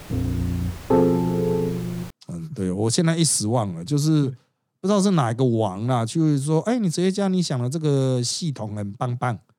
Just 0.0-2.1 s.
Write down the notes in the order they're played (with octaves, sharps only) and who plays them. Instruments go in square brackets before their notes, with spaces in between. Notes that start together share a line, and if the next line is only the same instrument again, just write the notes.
[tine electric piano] A#1 F2
[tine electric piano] B2 F3 [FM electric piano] C4 G#4 A4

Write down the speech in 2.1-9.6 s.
嗯，对我现在一时忘了，就是。不知道是哪一个王啊，就是说，哎，你哲学家，你想的这个系统很棒棒。